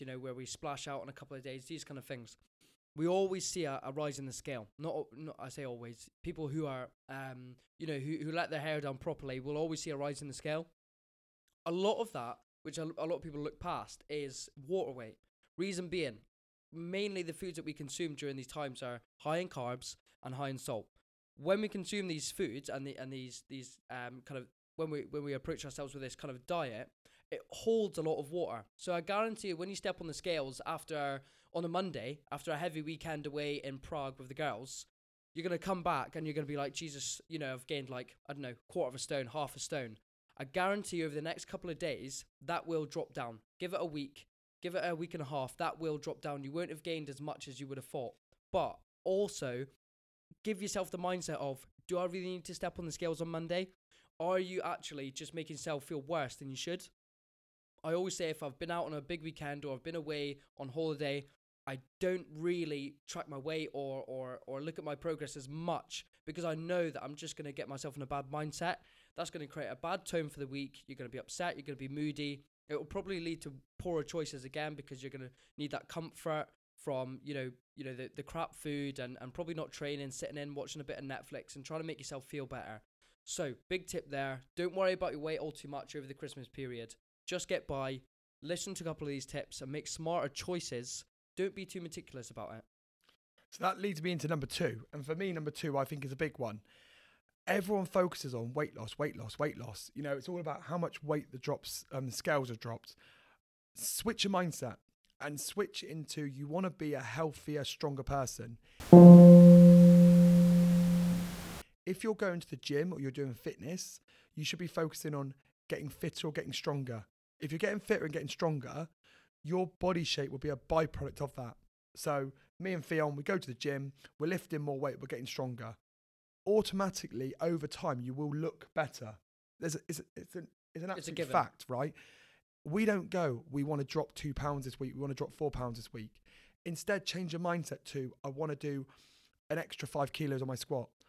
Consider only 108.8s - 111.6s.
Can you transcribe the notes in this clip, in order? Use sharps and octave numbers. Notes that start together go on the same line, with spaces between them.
F3 C5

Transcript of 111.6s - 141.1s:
If you're going to the gym or you're doing fitness, you should be focusing on getting fitter or getting stronger. If you're getting fitter and getting stronger, your body shape will be a byproduct of that. So me and Theon, we go to the gym, we're lifting more weight, we're getting stronger. Automatically, over time, you will look better. There's a, it's, it's an it's an It's a absolute given. fact, right? We don't go. We want to drop two pounds this week. We want to drop four pounds this week. Instead, change your mindset to I want to do an extra five kilos on my squat.